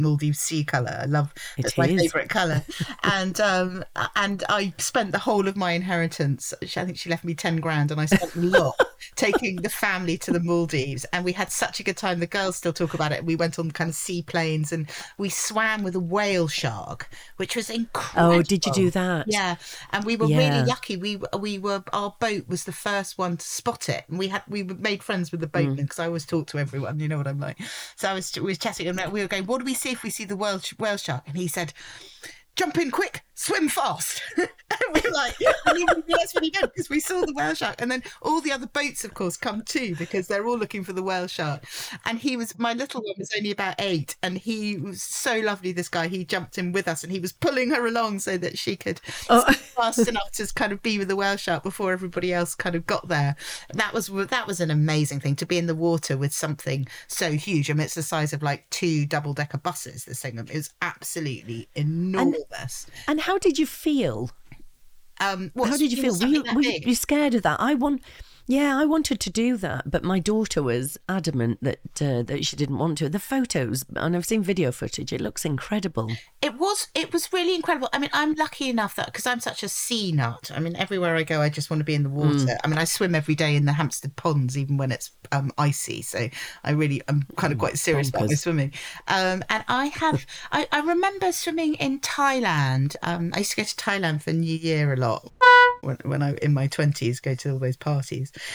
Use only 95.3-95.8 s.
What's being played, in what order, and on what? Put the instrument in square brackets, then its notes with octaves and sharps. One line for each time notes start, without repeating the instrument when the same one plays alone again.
[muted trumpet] B4